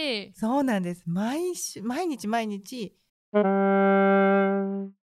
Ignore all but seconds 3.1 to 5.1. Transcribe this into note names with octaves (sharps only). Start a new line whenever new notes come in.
G#3
G3